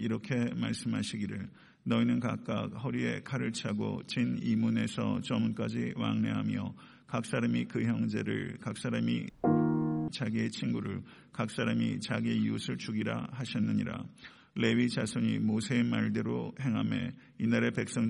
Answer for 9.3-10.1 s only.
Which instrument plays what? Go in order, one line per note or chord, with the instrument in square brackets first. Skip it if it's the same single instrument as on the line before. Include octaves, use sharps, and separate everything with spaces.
[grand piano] D#3 A#3 F4